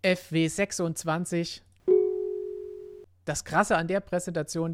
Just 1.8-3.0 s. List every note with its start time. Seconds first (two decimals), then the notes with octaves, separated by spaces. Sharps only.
1.88 F#4 G#4